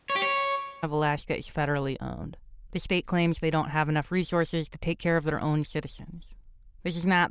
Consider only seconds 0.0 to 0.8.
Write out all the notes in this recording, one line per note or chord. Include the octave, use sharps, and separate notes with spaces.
C#5
G4
C#5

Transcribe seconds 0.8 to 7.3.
of Alaska is federally owned. The state claims they don't have enough resources to take care of their own citizens. This is not